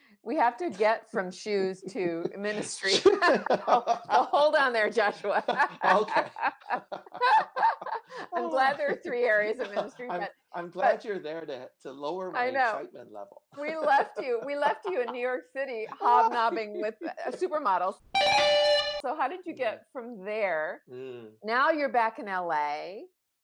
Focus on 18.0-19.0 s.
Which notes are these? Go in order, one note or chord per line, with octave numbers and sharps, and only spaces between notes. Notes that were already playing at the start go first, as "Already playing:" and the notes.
G5
D5
G5
G#5
D5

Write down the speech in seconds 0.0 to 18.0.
we have to get from shoes to ministry. oh, oh, hold on there, Joshua. Okay. I'm glad there are three areas of ministry, I'm, but I'm glad you're there to to lower my I know. excitement level. we left you. We left you in New York City hobnobbing with a supermodel.